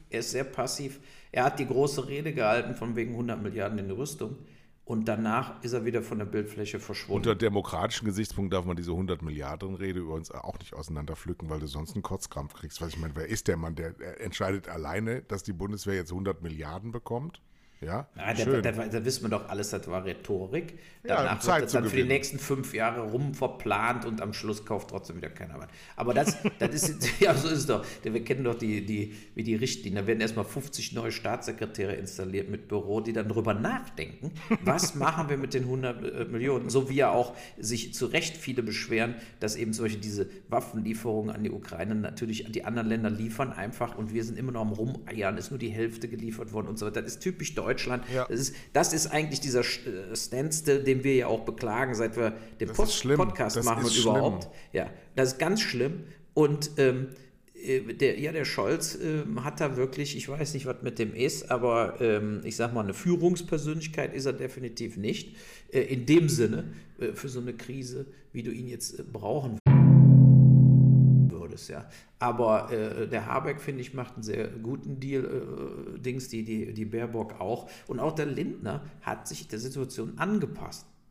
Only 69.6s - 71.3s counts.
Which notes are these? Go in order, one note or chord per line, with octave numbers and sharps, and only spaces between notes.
C3 E3 A3 C4